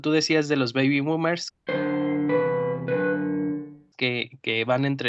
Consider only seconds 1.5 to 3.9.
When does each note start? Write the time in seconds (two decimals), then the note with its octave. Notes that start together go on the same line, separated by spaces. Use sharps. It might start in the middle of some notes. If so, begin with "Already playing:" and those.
1.69 F#2 D3 C5
2.29 E2 C3 B4
2.88 F#2 D3 B4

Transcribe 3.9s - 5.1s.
que, que van entre